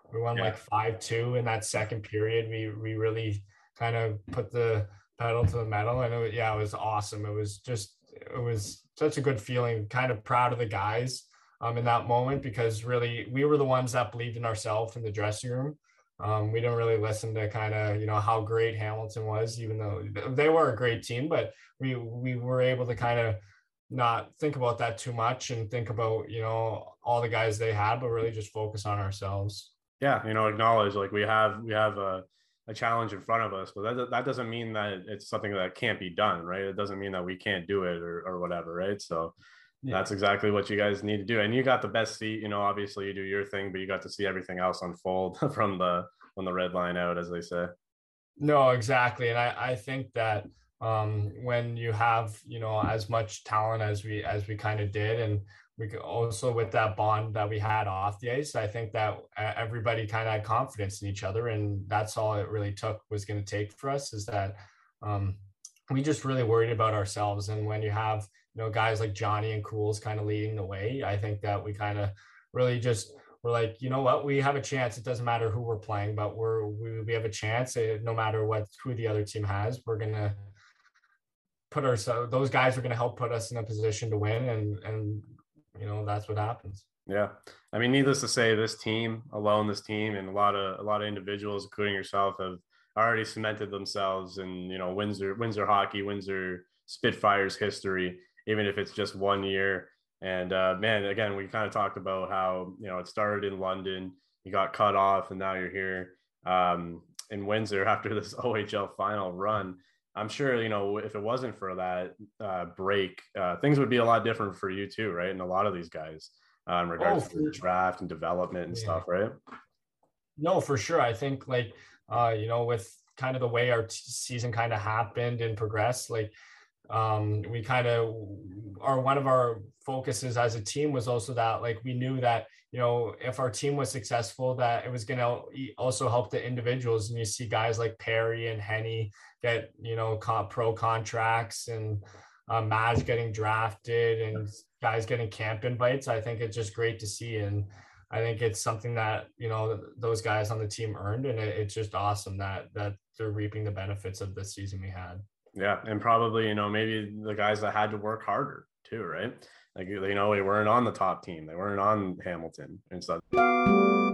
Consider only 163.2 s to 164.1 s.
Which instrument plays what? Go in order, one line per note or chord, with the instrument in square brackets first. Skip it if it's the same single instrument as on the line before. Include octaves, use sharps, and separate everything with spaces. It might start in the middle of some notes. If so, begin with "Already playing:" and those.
[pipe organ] B3 D6 [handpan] F#4 F5
[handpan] G3 A3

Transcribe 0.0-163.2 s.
We won yeah. like 5-2 in that second period. We we really kind of put the pedal to the metal and it was, yeah it was awesome. It was just it was such a good feeling. Kind of proud of the guys um, in that moment because really we were the ones that believed in ourselves in the dressing room um, we didn't really listen to kind of you know how great Hamilton was, even though they were a great team. But we we were able to kind of not think about that too much and think about you know all the guys they had, but really just focus on ourselves. Yeah, you know, acknowledge like we have we have a, a challenge in front of us, but that that doesn't mean that it's something that can't be done, right? It doesn't mean that we can't do it or or whatever, right? So yeah. That's exactly what you guys need to do. And you got the best seat, you know, obviously you do your thing, but you got to see everything else unfold from the from the red line out, as they say. No, exactly. And I, I think that um, when you have, you know, as much talent as we as we kind of did, and we also with that bond that we had off the ice, I think that everybody kind of had confidence in each other, and that's all it really took was going to take for us is that um, we just really worried about ourselves. And when you have you know, guys like Johnny and Cools kind of leading the way. I think that we kind of really just we're like, you know what, we have a chance. It doesn't matter who we're playing, but we're we, we have a chance. Eh, no matter what who the other team has, we're gonna put ourselves those guys are to help put us in a position to win and and you know that's what happens yeah i mean needless to say this team alone this team and a lot of a lot of individuals including yourself have already cemented themselves in you know windsor windsor hockey windsor spitfires history even if it's just one year and uh, man again we kind of talked about how you know it started in london you got cut off and now you're here um, in windsor after this ohl final run I'm sure you know if it wasn't for that uh, break, uh, things would be a lot different for you too, right? And a lot of these guys, uh, in regards oh, to the draft and development and yeah. stuff, right? No, for sure. I think like uh, you know with kind of the way our t- season kind of happened and progressed, like um, we kind of are one of our focuses as a team was also that like we knew that you know if our team was successful that it was going to also help the individuals. And you see guys like perry and henny get you know pro contracts and uh, Maz getting drafted and guys getting camp invites. I think it's just great to see. And i think it's something that you know those guys on the team earned. And it, it's just awesome that that they're reaping the benefits of the season we had yeah, and probably you know maybe the guys that had to work harder too, right? Like you know they weren't on the top team, they weren't on Hamilton and stuff.